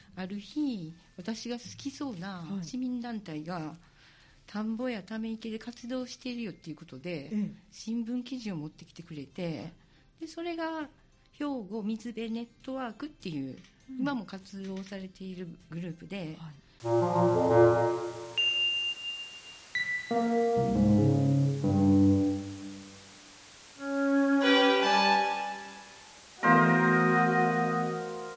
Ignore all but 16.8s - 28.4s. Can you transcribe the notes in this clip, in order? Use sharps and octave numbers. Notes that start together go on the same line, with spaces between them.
A#2
F3
A#2
F2
A#2
F7
B6
A#3
C2
G#2
C#3
G2
C#4
G4 B4
G3 G#5 A5
E3 A3 B3 F#4 A#4 C5 D#5 F5